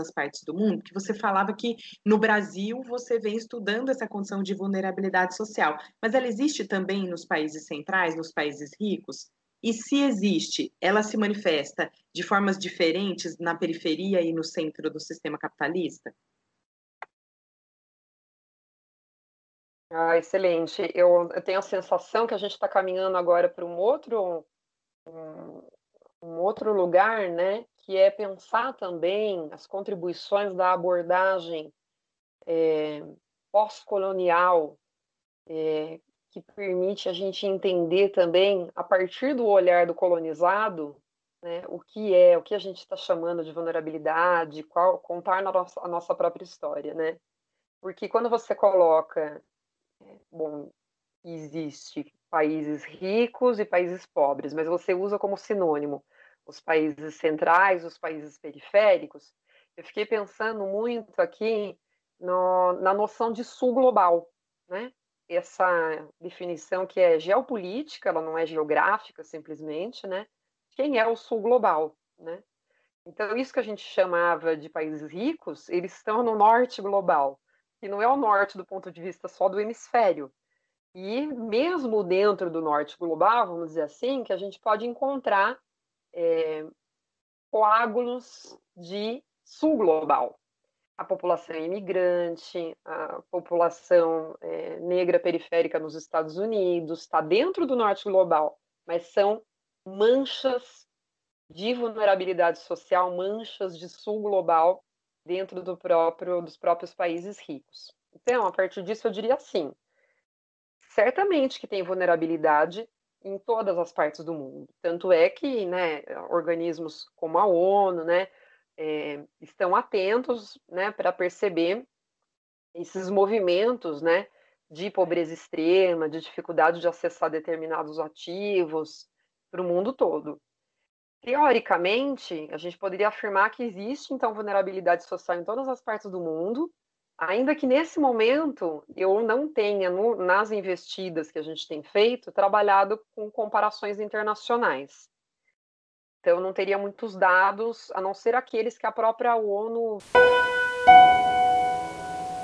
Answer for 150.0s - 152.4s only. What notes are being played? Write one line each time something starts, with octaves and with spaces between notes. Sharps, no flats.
B4
F#5